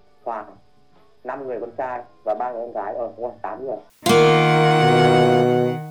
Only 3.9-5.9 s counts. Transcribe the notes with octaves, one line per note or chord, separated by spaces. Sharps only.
D#3 A#3 F4 F#5
B2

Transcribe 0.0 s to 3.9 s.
Hoàng năm người con trai và ba người con gái. Ở đúng tám người.